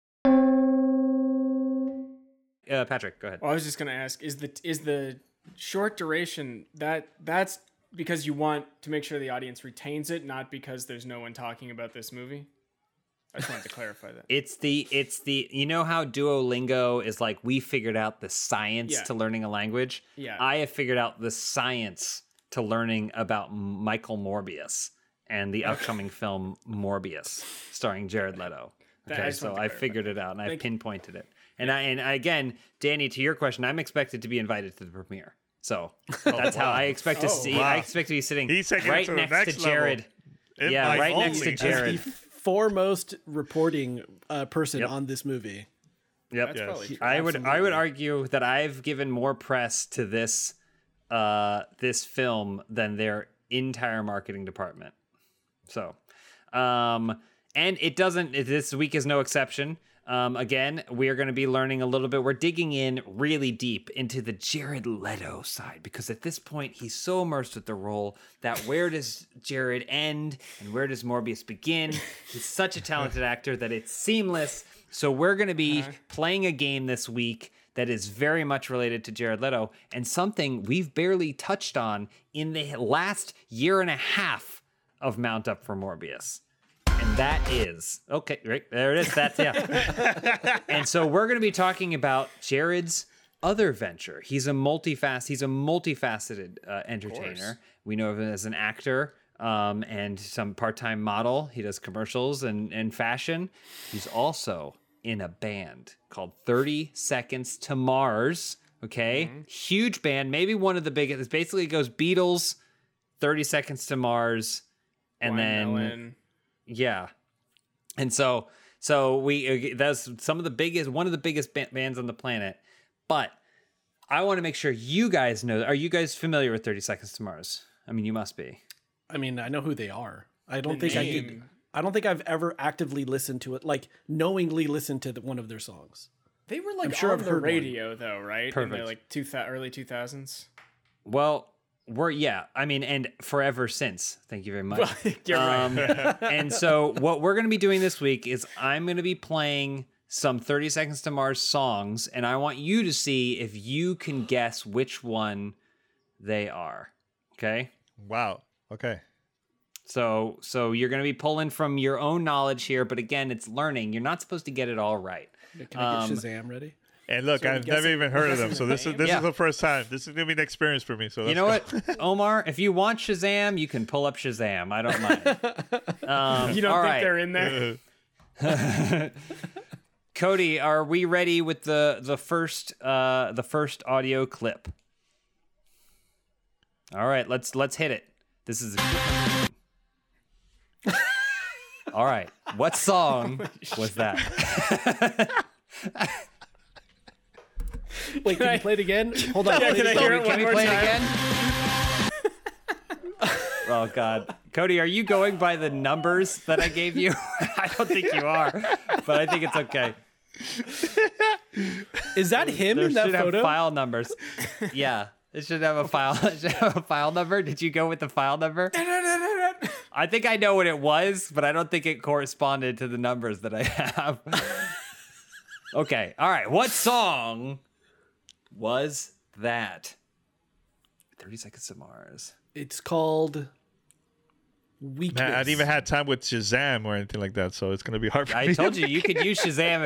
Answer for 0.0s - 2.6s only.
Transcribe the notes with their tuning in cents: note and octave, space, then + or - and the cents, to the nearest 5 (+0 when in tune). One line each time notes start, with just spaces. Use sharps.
C4 +0 C#5 -35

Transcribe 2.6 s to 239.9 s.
uh, Patrick, go ahead. Well, I was just gonna ask: is the is the short duration that that's because you want to make sure the audience retains it, not because there's no one talking about this movie? I just wanted to clarify that. It's the it's the you know how Duolingo is like we figured out the science Yeah. to learning a language. Yeah. I have figured out the science to learning about Michael Morbius and the upcoming film Morbius, starring Jared Leto. That- I Okay, so I figured it out and I Thank you. pinpointed it. And I and again, Danny, to your question, I'm expected to be invited to the premiere. So that's how I expect to Oh, see. wow. I expect to be sitting He's taking right to the next next to Jared. level. Yeah, Invite right next only. to As Jared. foremost reporting uh, person Yep. on this movie. Yep. That's Yes. probably true. I would I would argue that I've given more press to this uh this film than their entire marketing department. So, um and it doesn't this week is no exception. Um again, we are going to be learning a little bit. We're digging in really deep into the Jared Leto side because at this point he's so immersed with the role that where does Jared end and where does Morbius begin? He's such a talented actor that it's seamless. So we're going to be playing a game this week that is very much related to Jared Leto and something we've barely touched on in the last year and a half of Mount Up for Morbius. And that is okay, right there it is. That's yeah. and so we're going to be talking about Jared's other venture. He's a multifac he's a multifaceted uh, entertainer. We know of him as an actor um, and some part-time model. He does commercials and, and fashion. He's also in a band called 30 Seconds to Mars. Okay. Huge band, maybe one of the biggest. It basically goes Beatles, 30 Seconds to Mars, and Blind then Melon. yeah. And so so we uh, that's some of the biggest one of the biggest ba- bands on the planet. But I want to make sure you guys know are you guys familiar with 30 Seconds to Mars? I mean, you must be. I mean, I know who they are. I don't The think I did. Name. I don't think I've ever actively listened to it, like knowingly listened to the, one of their songs. They were like sure on I've the heard one. radio though, right? Perfect. In the like two thou- early two thousands. Well, we're yeah, I mean and forever since. Thank you very much. You're Um, right. and so what we're going to be doing this week is I'm going to be playing some 30 seconds to Mars songs and I want you to see if you can guess which one they are. Okay? Wow. Okay. So so you're going to be pulling from your own knowledge here, but again, it's learning. You're not supposed to get it all right. Can I Um, get Shazam ready? And look, I'm I've never even heard of them, guessing so the this is this Yeah. is the first time. This is gonna be an experience for me. So You know go. what, Omar? If you want Shazam, you can pull up Shazam. I don't mind. Um, you don't think right. they're in there? Cody, are we ready with the the first uh the first audio clip? All right, let's let's hit it. This is All right. What song was that? Wait, can you play it again? Hold on. Yeah, play can it I hear it Can one we more play time? it again? oh god. Cody, are you going by the numbers that I gave you? I don't think you are, but I think it's okay. Is that him There in that should have photo? file numbers. Yeah. It should have a file. It should have a file number. Did you go with the file number? I think I know what it was, but I don't think it corresponded to the numbers that I have. okay. All right. What song was that? 30 Seconds to Mars. It's called Weakness. Man, I didn't even had time with Shazam or anything like that, so it's gonna be hard for I me. told you you could use Shazam